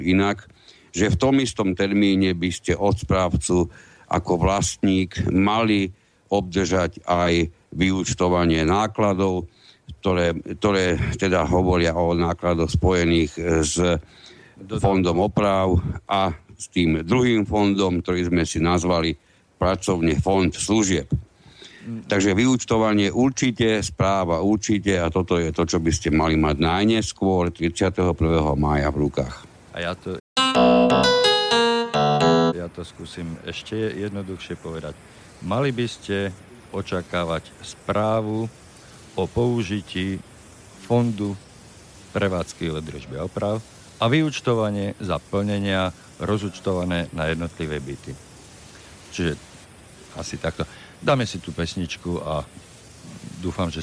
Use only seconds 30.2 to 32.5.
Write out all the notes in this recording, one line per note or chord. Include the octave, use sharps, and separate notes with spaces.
C4
B1
C2
B4
G#4
A#3
D2
E2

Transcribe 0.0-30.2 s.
inak, že v tom istom termíne by ste od správcu ako vlastník mali obdržať aj vyúčtovanie nákladov, ktoré, ktoré teda hovoria o nákladoch spojených s fondom oprav a s tým druhým fondom, ktorý sme si nazvali pracovne fond služieb. Takže vyúčtovanie určite, správa určite a toto je to, čo by ste mali mať najneskôr 31. mája v rukách. A ja to,